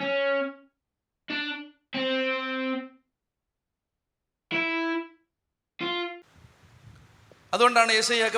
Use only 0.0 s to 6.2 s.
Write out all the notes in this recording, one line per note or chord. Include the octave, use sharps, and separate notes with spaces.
C#4
D4
C4
E4
F4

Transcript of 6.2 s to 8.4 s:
അതുകൊണ്ടാണ് യേശയ്യൊക്കെ